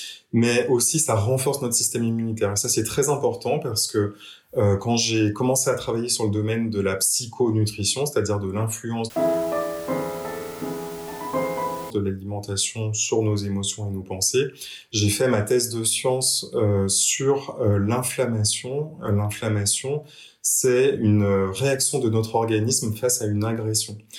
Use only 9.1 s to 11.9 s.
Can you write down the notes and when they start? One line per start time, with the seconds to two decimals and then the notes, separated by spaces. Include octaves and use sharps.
9.16 F2 E3 G#3 E4 E5
9.52 D5 D6
9.88 F2 E3 G#3 C5 C6
10.25 A4 A5
10.61 F2 E3 G#3
11.08 A5
11.21 B5
11.33 F2 E3 G#3 C5 C6
11.57 B4 B5